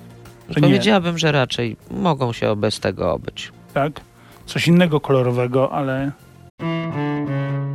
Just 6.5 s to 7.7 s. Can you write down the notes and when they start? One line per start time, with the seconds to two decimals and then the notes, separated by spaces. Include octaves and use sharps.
6.60 E3
6.93 D3
7.27 C#3